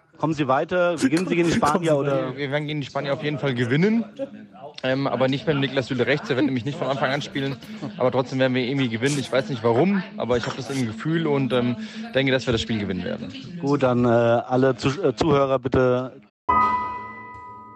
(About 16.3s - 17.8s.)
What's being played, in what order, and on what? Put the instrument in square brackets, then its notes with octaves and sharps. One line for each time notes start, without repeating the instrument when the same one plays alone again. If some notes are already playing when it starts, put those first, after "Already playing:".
[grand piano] B5 D#6